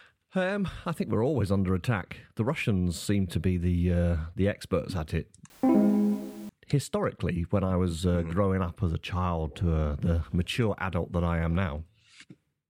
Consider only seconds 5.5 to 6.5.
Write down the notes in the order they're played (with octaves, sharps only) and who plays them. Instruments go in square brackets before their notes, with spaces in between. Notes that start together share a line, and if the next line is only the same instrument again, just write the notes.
[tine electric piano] C4
E4
G#3